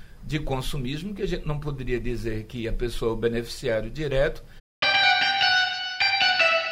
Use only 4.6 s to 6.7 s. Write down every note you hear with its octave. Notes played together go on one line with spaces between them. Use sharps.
G5
G5
F#5
G5
F#5
G5
F#5
E5